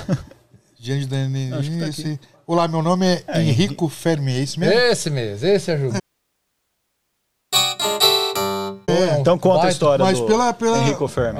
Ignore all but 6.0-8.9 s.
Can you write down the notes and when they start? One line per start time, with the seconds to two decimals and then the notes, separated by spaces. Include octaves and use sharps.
7.53 F#4 D5 G5 C#6 D#6
7.80 G#3 D4 F4
8.00 F#4 G4 A4 C5 E5
8.36 G2 D5